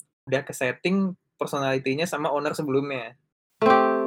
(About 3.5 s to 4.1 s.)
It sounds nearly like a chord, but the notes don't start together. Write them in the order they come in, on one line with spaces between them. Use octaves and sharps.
A3 C4 G4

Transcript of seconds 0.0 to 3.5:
udah ke setting personality-nya sama owner sebelumnya